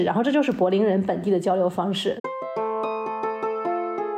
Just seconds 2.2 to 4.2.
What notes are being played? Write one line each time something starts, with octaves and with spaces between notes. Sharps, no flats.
C5
E5
A3
D#6
A4
A4
A4
F4
G#4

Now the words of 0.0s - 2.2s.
然后这就是柏林人本地的交流方式。